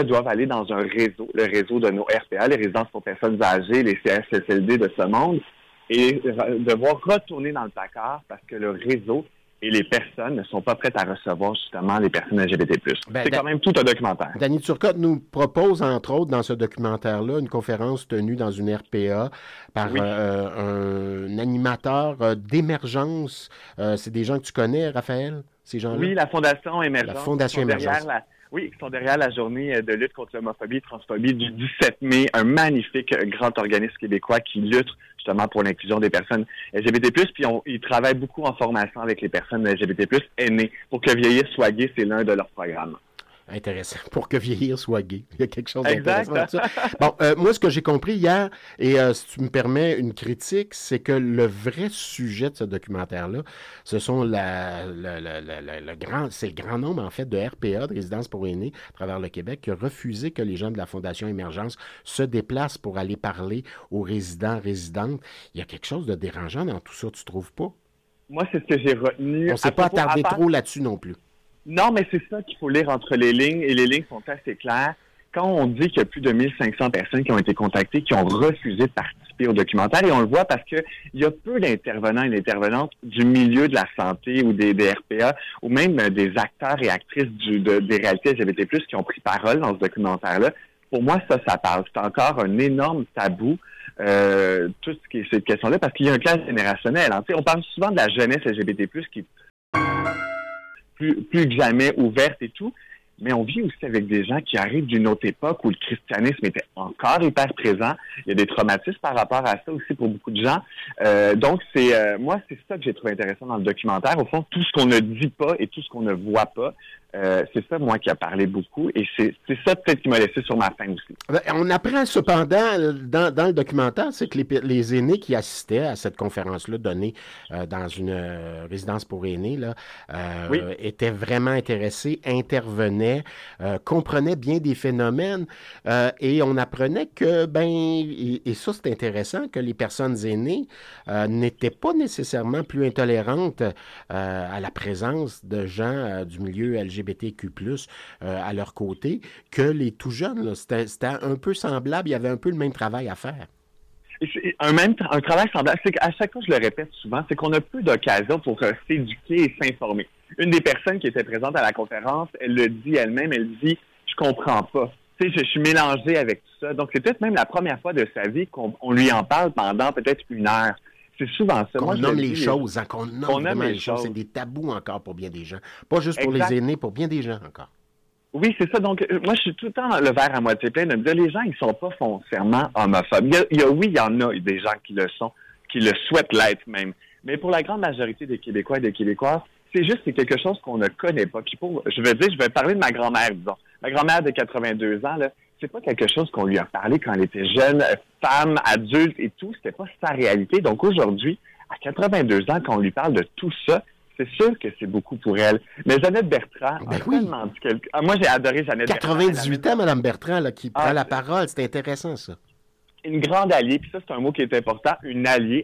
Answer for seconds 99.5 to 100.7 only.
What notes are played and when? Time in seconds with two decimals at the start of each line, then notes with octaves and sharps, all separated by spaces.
99.74 F#1 B1 C#6 G6 C7 C#7
100.05 E5 F6 C7